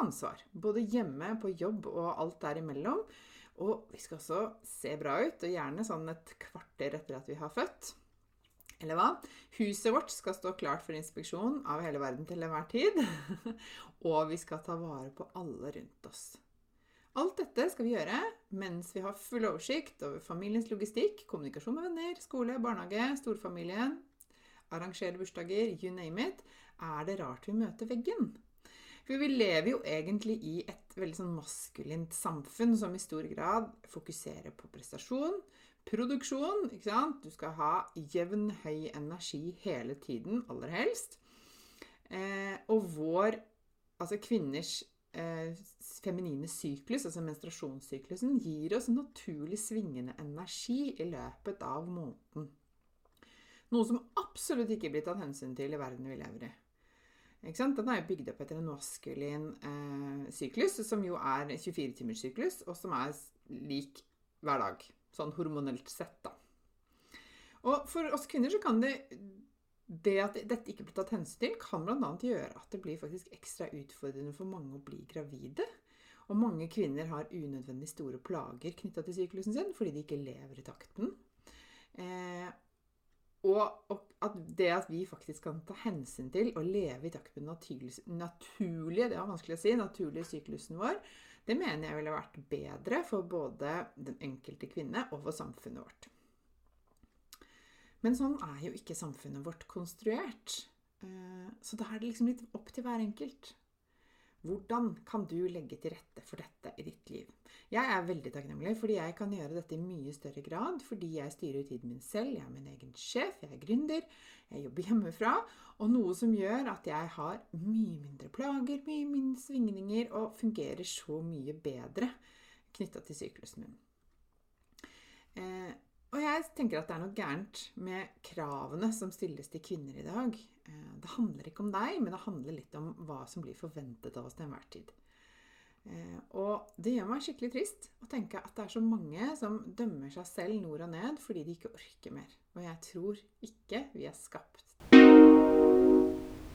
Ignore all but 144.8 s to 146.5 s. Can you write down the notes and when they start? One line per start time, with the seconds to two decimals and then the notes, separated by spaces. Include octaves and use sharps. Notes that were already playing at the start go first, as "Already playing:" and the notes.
144.92 C4 D#4 F#4 A#4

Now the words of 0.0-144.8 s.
ansvar. Både hjemme, på jobb og alt derimellom. Og vi skal også se bra ut, og gjerne sånn et kvarter etter at vi har født. Eller hva? Huset vårt skal stå klart for inspeksjon av hele verden til enhver tid. og vi skal ta vare på alle rundt oss. Alt dette skal vi gjøre mens vi har full oversikt over familiens logistikk, kommunikasjon med venner, skole, barnehage, storfamilien, arrangere bursdager, you name it, er det rart vi møter veggen. For vi lever jo egentlig i et veldig sånn maskulint samfunn som i stor grad fokuserer på prestasjon, produksjon. ikke sant? Du skal ha jevn, høy energi hele tiden, aller helst. Eh, og vår, altså kvinners eh, feminine syklus, altså menstruasjonssyklusen, gir oss naturlig svingende energi i løpet av måneden. Noe som absolutt ikke blir tatt hensyn til i verden vi lever i. Den er jo bygd opp etter en maskulin eh, syklus, som jo er 24-timers syklus, og som er lik hver dag. Sånn hormonelt sett, da. Og for oss kvinner så kan det det at dette ikke blir tatt hensyn til, kan bl.a. gjøre at det blir faktisk ekstra utfordrende for mange å bli gravide. Og mange kvinner har unødvendig store plager knytta til syklusen sin fordi de ikke lever i takten. Eh, og, at det at vi faktisk kan ta hensyn til å leve i takt med den naturlige det var vanskelig å si, naturlige syklusen vår, det mener jeg ville vært bedre for både den enkelte kvinne og for samfunnet vårt. Men sånn er jo ikke samfunnet vårt konstruert. Eh, så da er det liksom litt opp til hver enkelt. Hvordan kan du legge til rette for dette i ditt liv? Jeg er veldig takknemlig fordi jeg kan gjøre dette i mye større grad. Fordi jeg styrer tiden min selv, jeg er min egen sjef, jeg er gründer, jeg jobber hjemmefra. Og noe som gjør at jeg har mye mindre plager, mye mindre svingninger og fungerer så mye bedre knytta til syklusen min. Eh, jeg tenker at det er noe gærent med kravene som stilles til kvinner i dag. Eh, det handler ikke om deg, men det handler litt om hva som blir forventet av oss til enhver tid. Eh, og det gjør meg skikkelig trist å tenke at det er så mange som dømmer seg selv nord og ned fordi de ikke orker mer. Og jeg tror ikke vi er skapt